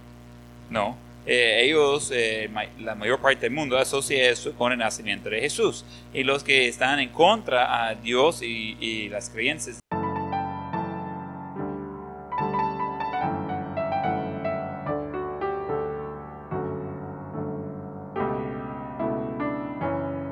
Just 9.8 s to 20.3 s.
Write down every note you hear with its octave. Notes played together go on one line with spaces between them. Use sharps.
F#1 F#2 E3 A3 A5
B5
A5
G5
F#1 F#2 E3 A3 A5
D2 D3 G3
B5
D2 D3 G3 A5
B5
A5
B5
A5
F#5
G1 F#2 E3 A3 G5
F#5
E5
G5
G1 F#2 E3 A3 F#5
E5
D2 D3 A3 D5
F#4
G4
D2 D3 A3 A4
G1 F#2 D3 A3 F#4
G1 F#2 D3 A3
C#2 B2 A3 G4
C#2 B2 A3 E4
D4
F#1 F#2 E3 C#4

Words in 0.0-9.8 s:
No, eh, ellos, eh, la mayor parte del mundo asocia eso con el nacimiento de Jesús. Y los que están en contra a Dios y, las creencias